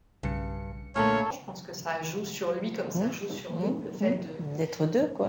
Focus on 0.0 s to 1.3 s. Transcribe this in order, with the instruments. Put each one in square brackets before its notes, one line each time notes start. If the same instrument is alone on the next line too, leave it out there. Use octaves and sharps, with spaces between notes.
[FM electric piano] B1 C#3 C#7 [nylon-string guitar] G2
[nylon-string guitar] A#2 D3 A3 [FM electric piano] A#3 A#5 F6 [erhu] A4 [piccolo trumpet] C#5